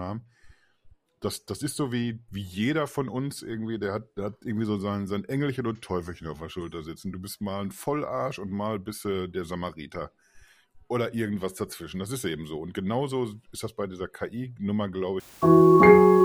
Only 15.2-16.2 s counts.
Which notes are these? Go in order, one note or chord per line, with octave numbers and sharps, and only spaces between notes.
E3 F#4
F#3 F#4 G#4 C7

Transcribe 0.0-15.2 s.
haben. Das, das ist so wie, wie jeder von uns irgendwie, der hat, der hat irgendwie so sein, sein Engelchen und Teufelchen auf der Schulter sitzen. Du bist mal ein Vollarsch und mal bist du der Samariter. Oder irgendwas dazwischen. Das ist eben so. Und genauso ist das bei dieser KI-Nummer, glaube